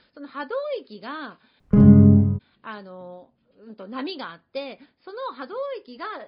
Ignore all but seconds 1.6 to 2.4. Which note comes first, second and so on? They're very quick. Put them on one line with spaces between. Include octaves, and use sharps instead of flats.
G#3 C#3 G2